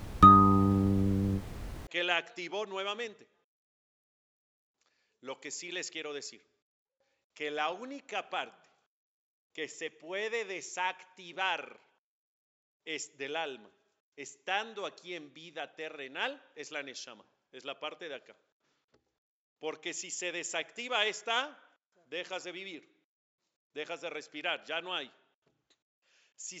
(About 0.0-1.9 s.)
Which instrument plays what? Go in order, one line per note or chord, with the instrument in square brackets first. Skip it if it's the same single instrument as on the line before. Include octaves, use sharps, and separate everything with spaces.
[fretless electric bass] G2 [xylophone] D#6